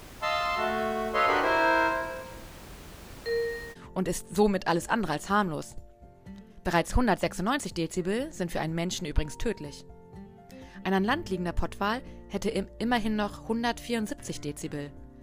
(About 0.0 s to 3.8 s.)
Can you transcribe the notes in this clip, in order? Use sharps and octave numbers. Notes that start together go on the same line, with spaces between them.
D#5 F5 A5 C6 E6
A3 F#4
A4 B4 C#5 D#5 F5 C6
D4 F#4 G4 A#4 D#5 B5
E4 A#4 C5
A#4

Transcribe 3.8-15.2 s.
und ist somit alles andere als harmlos. Bereits 196 Dezibel sind für einen Menschen übrigens tödlich. Ein an Land liegender Pottwal hätte immerhin noch 174 Dezibel.